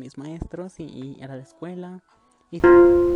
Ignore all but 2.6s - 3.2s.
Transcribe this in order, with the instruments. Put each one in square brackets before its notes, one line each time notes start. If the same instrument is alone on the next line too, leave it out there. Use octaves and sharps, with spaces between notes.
[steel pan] F4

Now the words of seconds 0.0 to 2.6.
mis maestros y, ir a la escuela y